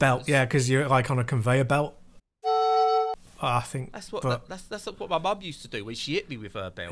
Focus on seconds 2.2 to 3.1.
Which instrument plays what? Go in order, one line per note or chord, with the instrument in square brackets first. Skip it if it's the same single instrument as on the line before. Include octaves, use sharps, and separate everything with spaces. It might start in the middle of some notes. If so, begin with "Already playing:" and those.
[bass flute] A4 [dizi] F#5